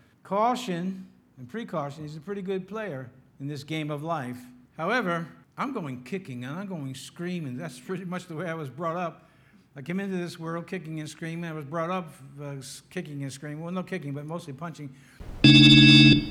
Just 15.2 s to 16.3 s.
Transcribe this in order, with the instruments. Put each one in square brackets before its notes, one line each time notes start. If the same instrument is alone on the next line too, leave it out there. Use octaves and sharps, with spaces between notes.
[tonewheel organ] C#3 A3 D4 D#4